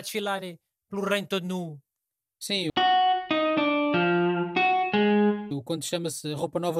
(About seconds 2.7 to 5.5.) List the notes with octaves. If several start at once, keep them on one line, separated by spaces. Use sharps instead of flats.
F#4
D#4
D4
F3
F#4
G#3